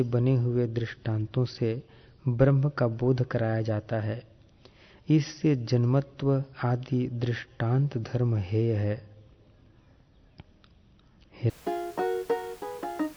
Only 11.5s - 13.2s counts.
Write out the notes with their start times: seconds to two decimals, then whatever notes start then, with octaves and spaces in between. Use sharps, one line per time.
11.66 F4 G#4
11.97 F#4 A#4
12.30 F#4 A#4
12.62 G#4 B4
12.83 F4 G#4
12.99 D#4